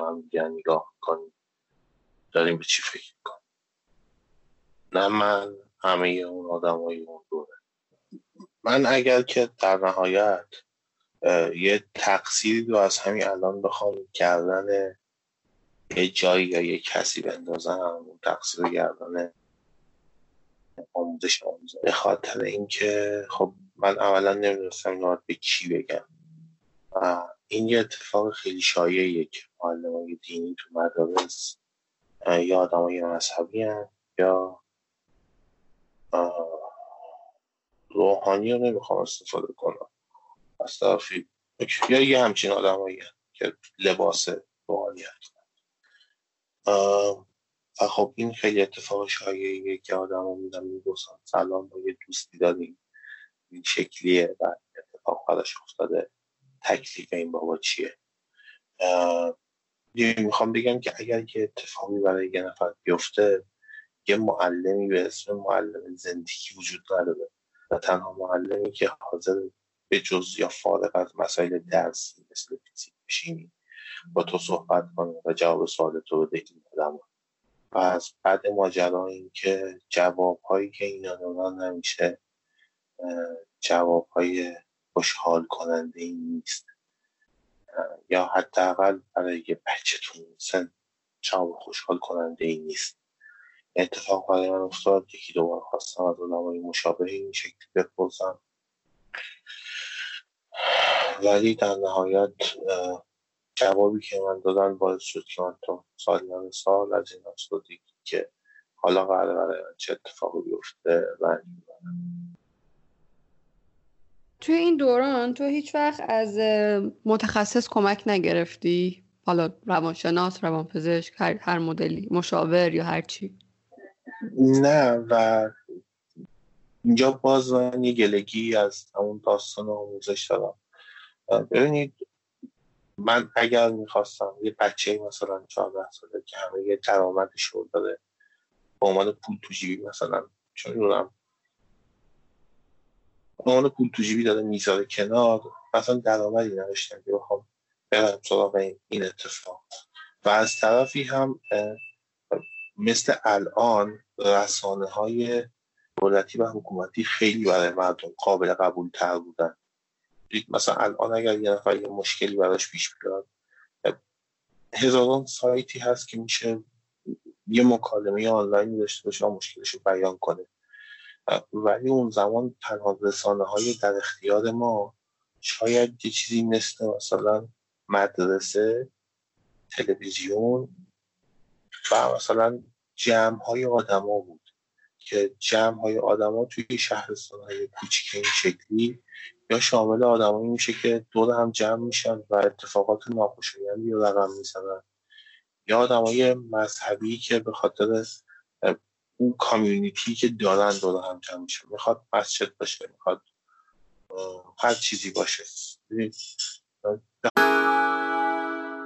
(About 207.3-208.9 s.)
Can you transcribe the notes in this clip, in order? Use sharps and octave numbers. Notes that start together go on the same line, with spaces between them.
C#4 E4 G#4 A#4 G#5 D6 E6 F#6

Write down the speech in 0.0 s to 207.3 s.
هم دیگر نگاه کنیم داریم به چی فکر کنیم نه من همه اون آدم های اون دوره. من اگر که در نهایت یه تقصیری رو از همین الان بخوام کردن یه جایی یا یه کسی بندازم اون تقصیر گردن آموزش آموزش به خاطر اینکه خب من اولا نمی‌دونستم باید به کی بگم. و این یه اتفاق خیلی شایعیه که معلم دینی تو مدارس یا آدم های مذهبی یا روحانی رو نمی‌خوام استفاده کنم. از طرفی یا یه همچین آدم که لباس روحانی و خب این خیلی اتفاق شایعیه که آدم رو میدن میگوستن سلام با یه دوستی داریم. این شکلیه و اتفاق براش افتاده. تکلیف این بابا چیه؟ می‌خوام بگم که اگر یه اتفاقی برای یه نفر بیفته یه معلمی به اسم معلم زندگی وجود نداره و تنها معلمی که حاضر به جز یا فارغ از مسائل درسی مثل فیزیک بشینی با تو صحبت کنه و جواب سوال تو بده این آدم. و از بعد ماجرا این که جواب هایی که اینا دارن نمیشه جواب های خوشحال کننده این نیست. یا حداقل برای یه بچهتون سن جواب خوشحال کننده این نیست. اتفاق برای من افتاد یکی دوبار خواستم از آدمای مشابه این شکلی بپرسم ولی در نهایت جوابی که من دادن باعث شد که من تا سالیان سال از این که حالا قرار برای من چه اتفاقی بیفته و توی این دوران تو هیچ وقت از متخصص کمک نگرفتی؟ حالا روانشناس، روانپزشک، هر مدلی، مشاور یا هر چی؟ نه و اینجا باز من یه گلگی از همون داستان آموزش دارم. ببینید من اگر می‌خواستم یه بچه مثلا 14 ساله که همه یه درآمدش رو داره به عنوان پول تو جیبی مثلا چون می‌دونم به عنوان پول تو جیبی داره می‌ذاره کنار مثلا درآمدی نداشتم که بخوام برم سراغ این اتفاق. و از طرفی هم مثل الان رسانه های دولتی و حکومتی خیلی برای مردم قابل قبول تر بودن مثلا الان اگر یه نفر یه مشکلی براش پیش بیاد هزاران سایتی هست که میشه یه مکالمه آنلاین داشته باشه و مشکلش رو بیان کنه. ولی اون زمان تنها رسانه های در اختیار ما شاید یه چیزی مثل مثلا مدرسه تلویزیون و مثلا جمع های آدما بود که جمع های آدما توی شهرستان های کوچیک این شکلی یا شامل آدمایی میشه که دور هم جمع میشن و اتفاقات ناخوشایندی رو رقم می‌زنن. یا آدمای مذهبی که به خاطر اون کامیونیتی که دارن دور هم جمع میشه می‌خواد مسجد باشه می‌خواد هر چیزی باشه. به